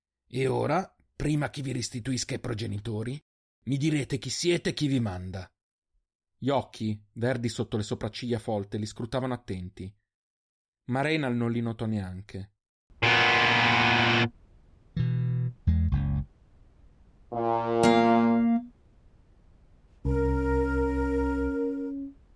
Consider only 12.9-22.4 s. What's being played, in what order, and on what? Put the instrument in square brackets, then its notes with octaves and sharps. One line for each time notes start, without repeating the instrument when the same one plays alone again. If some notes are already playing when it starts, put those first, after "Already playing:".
[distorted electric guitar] A#2 B3
[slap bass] B2 E3
E2 G#3
F#1 C#2
[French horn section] A#2
[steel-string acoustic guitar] A#3 F5
[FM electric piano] C2 [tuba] C#4 [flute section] A#4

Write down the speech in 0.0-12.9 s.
E ora, prima che vi restituisca i progenitori, mi direte chi siete e chi vi manda. Gli occhi, verdi sotto le sopracciglia folte, li scrutavano attenti. Ma Reynal non li notò neanche.